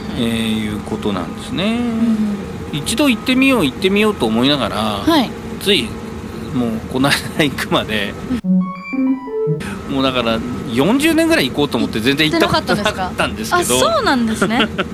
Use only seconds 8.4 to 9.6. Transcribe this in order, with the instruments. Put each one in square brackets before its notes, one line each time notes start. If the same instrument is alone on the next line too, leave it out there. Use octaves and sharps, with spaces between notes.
[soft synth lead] F#3
C#6
D7
C4
B5
A4
D#3